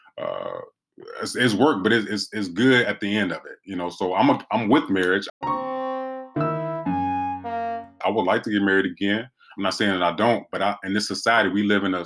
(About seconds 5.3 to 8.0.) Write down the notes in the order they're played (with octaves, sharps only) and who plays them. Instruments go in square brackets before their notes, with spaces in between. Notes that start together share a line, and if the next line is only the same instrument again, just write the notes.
[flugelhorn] C4 [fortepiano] A#5 C#6
[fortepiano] D#3 E6 [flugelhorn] E4
[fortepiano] F#2 [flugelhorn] G#5
[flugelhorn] A#3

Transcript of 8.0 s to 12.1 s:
I would like to get married again. I'm not saying that I don't, but I, in this society, we live in a